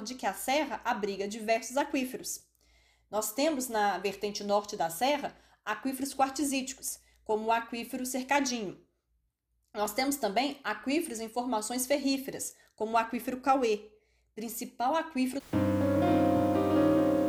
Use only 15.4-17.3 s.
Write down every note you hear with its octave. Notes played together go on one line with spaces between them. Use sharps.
G2 C4 D#4
C#4
D#3
F4
C4 D#4
G2
D#4 G4
D#4
D#3 C#4 F4
C4 D#4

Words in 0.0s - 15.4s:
de que a serra abriga diversos aquíferos. Nós temos na vertente norte da serra aquíferos quartzíticos, como o aquífero cercadinho. Nós temos também aquíferos em formações ferríferas, como o aquífero Cauê, principal aquífero